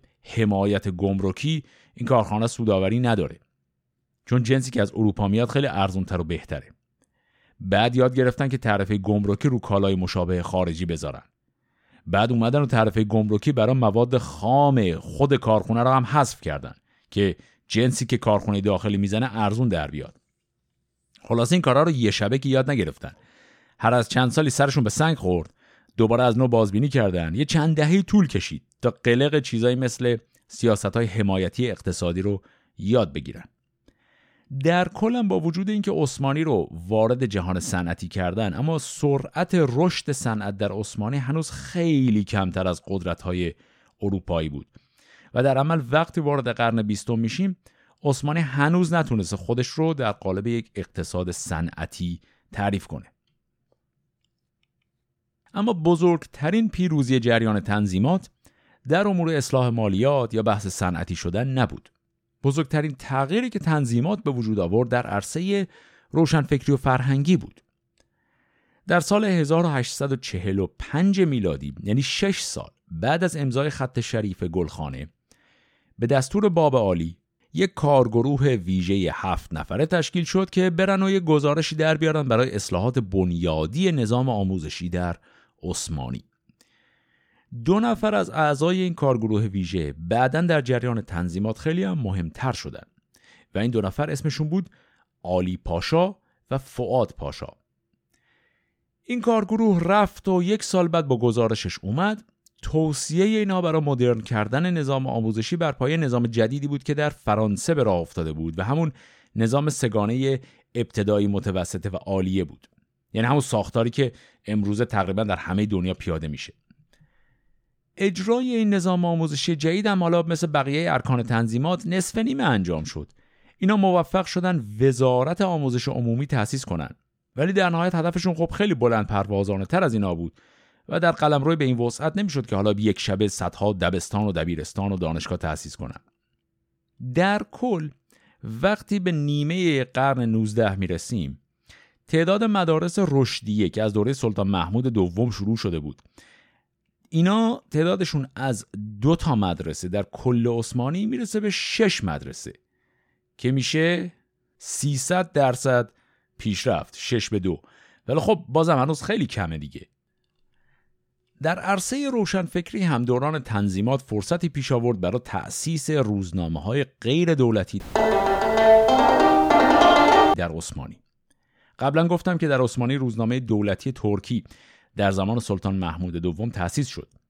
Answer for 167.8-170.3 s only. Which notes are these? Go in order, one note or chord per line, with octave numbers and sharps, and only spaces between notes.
A3
G3
G3
A3
A3
C4
A#3 D4
C4 D#4
D#4 G4
D4 F4
C4 D#4
D4 F4
D4 F4
D4 F4
A4
D#4 G4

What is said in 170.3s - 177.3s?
در عثمانی. قبلا گفتم که در عثمانی روزنامه دولتی ترکی در زمان سلطان محمود دوم تأسیس شد